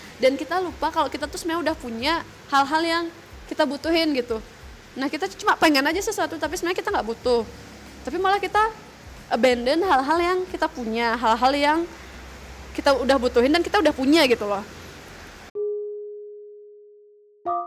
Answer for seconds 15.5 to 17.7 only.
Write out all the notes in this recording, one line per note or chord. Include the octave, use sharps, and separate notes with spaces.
G#4
F4 F5 D6 D#6